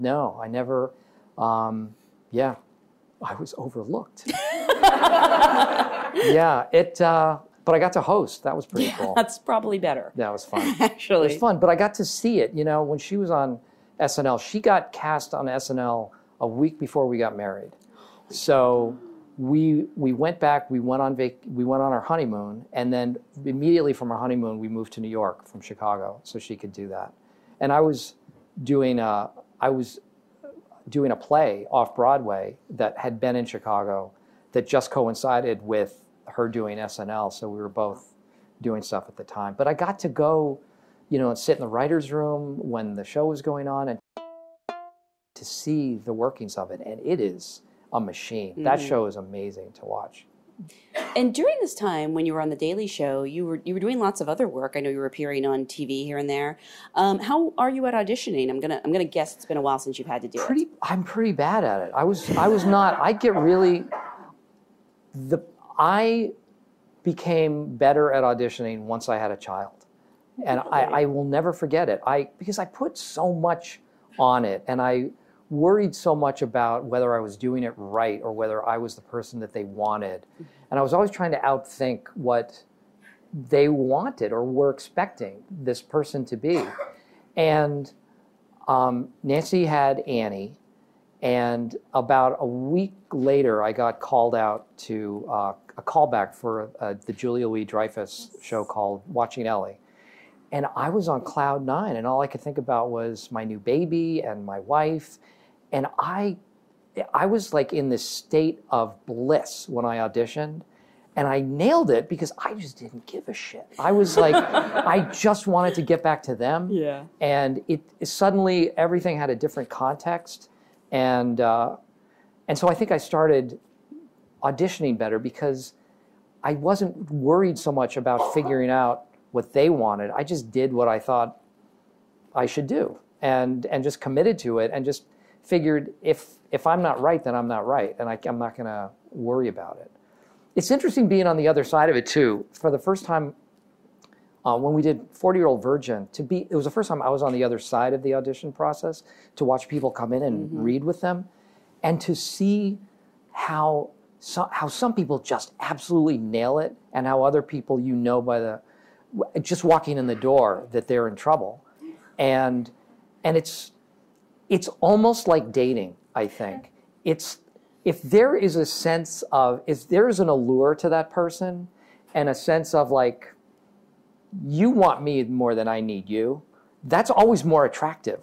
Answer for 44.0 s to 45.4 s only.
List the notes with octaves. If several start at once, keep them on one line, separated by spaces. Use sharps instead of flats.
E4
F4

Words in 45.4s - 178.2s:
to see the workings of it. And it is a machine. That show is amazing to watch. And during this time, when you were on the Daily Show, you were you were doing lots of other work. I know you were appearing on TV here and there. Um, how are you at auditioning? I'm gonna I'm gonna guess it's been a while since you've had to do it. pretty I'm pretty bad at it. I was I was not I get really the I became better at auditioning once I had a child. And I, I will never forget it. I because I put so much on it and I worried so much about whether I was doing it right or whether I was the person that they wanted. And I was always trying to outthink what they wanted or were expecting this person to be. And um, Nancy had Annie, and about a week later, I got called out to uh, a callback for uh, the Julia Louis Dreyfus show called Watching Ellie. And I was on cloud nine, and all I could think about was my new baby and my wife. And I, I was like in this state of bliss when I auditioned. and I nailed it because I just didn't give a shit. I was like, I just wanted to get back to them. Yeah. And it, it suddenly everything had a different context, and uh, and so I think I started auditioning better because I wasn't worried so much about figuring out what they wanted. I just did what I thought I should do, and and just committed to it, and just figured if if I'm not right, then I'm not right, and I, I'm not going to worry about it it's interesting being on the other side of it too. For the first time, uh, when we did 40 Year Old Virgin, to be it was the first time I was on the other side of the audition process to watch people come in and Mm-hmm. read with them, and to see how so, how some people just absolutely nail it, and how other people you know by the just walking in the door that they're in trouble, and and it's it's almost like dating. I think it's if there is a sense of if there is an allure to that person and a sense of like you want me more than I need you, that's always more attractive.